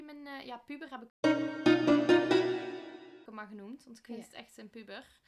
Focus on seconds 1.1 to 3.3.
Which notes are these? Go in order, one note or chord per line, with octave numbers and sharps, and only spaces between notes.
C#4 D#4
D#4 F4
D4 E4
D#4 F4
E4 F#4